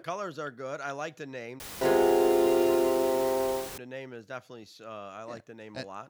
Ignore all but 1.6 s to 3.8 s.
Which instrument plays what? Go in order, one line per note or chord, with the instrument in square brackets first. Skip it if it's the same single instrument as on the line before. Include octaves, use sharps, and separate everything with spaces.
[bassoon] C3 [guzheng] G#3 B3 B4 [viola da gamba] F4